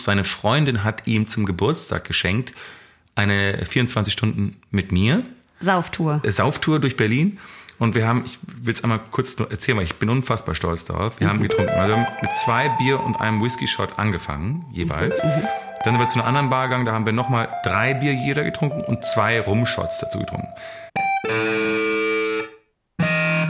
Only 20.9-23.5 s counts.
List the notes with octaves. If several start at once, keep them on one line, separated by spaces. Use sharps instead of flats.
G5
A4 C#5
E3 D#5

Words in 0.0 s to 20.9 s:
Seine Freundin hat ihm zum Geburtstag geschenkt eine 24 Stunden mit mir Sauftour. Sauftour durch Berlin. Und wir haben, ich will es einmal kurz erzählen, weil ich bin unfassbar stolz darauf. Wir haben getrunken. Also wir haben mit zwei Bier und einem Whisky-Shot angefangen, jeweils. Dann sind wir zu einer anderen Bar gegangen, da haben wir nochmal drei Bier jeder getrunken und zwei Rum-Shots dazu getrunken.